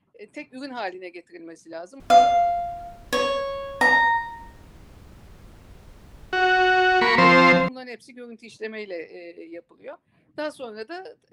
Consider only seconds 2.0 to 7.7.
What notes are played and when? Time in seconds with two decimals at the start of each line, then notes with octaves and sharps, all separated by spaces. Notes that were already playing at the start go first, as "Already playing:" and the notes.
2.10 F5
3.13 C#5
3.81 A#5
6.33 F#4
7.01 A#3 B5 C#6
7.18 F3 C4 C5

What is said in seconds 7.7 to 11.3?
Bunların hepsi görüntü işlemeyle e, yapılıyor. Daha sonra da